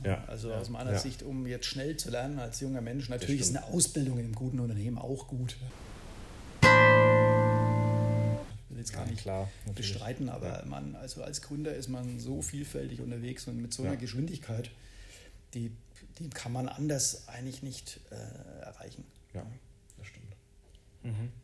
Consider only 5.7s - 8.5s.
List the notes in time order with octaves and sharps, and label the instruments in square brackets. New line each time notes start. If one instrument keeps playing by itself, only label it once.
[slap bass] A2 E3 A#3 [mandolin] D4 C5 B5